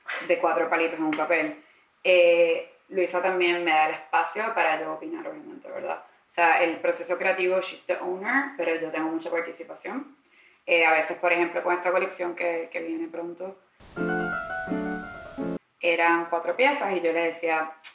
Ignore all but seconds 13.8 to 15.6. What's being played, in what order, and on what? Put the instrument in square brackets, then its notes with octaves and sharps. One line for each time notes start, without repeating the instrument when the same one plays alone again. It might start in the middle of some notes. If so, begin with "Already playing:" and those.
[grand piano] F3 A3 D4 [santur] F5
[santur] F#5
F5
E5
F#5
[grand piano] F#3 A3 D4 [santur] F5
[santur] F#5
F5
E5
D#5
[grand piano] F3 A3 C#4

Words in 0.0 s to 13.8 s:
de cuatro palitos en un papel, eh, Luisa también me da el espacio para yo opinar, obviamente, ¿verdad? O sea, el proceso creativo, she's the owner, pero yo tengo mucha participación. Eh, a veces, por ejemplo, con esta colección que, que viene pronto,